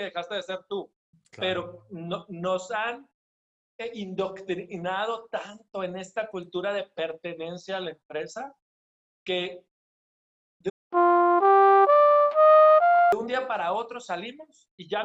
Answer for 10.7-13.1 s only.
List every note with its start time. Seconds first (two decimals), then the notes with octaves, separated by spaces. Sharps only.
10.94 F4
11.41 G4
11.87 D5
12.34 D#5
12.80 F5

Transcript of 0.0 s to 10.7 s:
dejaste de ser tú. Pero no, nos han indoctrinado tanto en esta cultura de pertenencia a la empresa que de